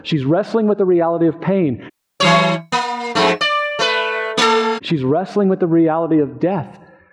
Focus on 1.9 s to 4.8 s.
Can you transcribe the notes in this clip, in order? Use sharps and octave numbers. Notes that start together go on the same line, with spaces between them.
E3 F#3 C#5
A#3
F2 G#2 A3
D5
A3 B4
A3 A4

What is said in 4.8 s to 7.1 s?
She's wrestling with the reality of death.